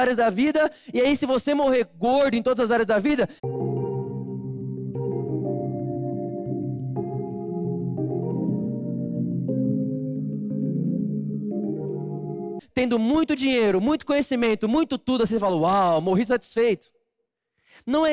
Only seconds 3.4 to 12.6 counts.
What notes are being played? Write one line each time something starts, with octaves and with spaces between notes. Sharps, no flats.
C3 G4 A#4
G3 F4 G#4
G3 G4 A#4
C3
C3
G3
C3
C3
G3
C3 G4 A#4
G3 F4 G#4
C3 D#4 G4
G3 D4 F4
C3
C3
C3
G3
G3
C3
C3
C3
G3 F4 G#4
C3
G3
F3
C3
C3
C3 D#4 G4
F4 G#4
F3
G4 A#4
G#3 C4 D#4
C3 A#3 D4
C3
F3
F3
C3
C3
G#3 C4
D3
D3
D3
G#3
G#3
D3 C4
F3 C4
A#3
G#3 C4
D3
G#3
G#3
G3 D4 F4
D#4 G4
D3
G4 A#4
D3 F4 G#4
G3
G3
G3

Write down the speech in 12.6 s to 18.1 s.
tendo muito dinheiro, muito conhecimento, muito tudo, você fala, uau, morri satisfeito. Não é